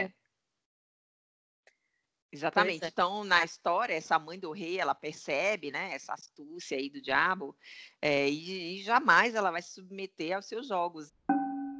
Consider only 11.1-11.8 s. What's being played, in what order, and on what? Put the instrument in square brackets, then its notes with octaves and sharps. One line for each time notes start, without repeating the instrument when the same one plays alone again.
[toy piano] C#4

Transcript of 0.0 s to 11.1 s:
mundo. Exatamente. É. Então, na história, essa mãe do rei, ela percebe, né, essa astúcia aí do diabo, é, e, e, jamais ela vai se submeter aos seus jogos.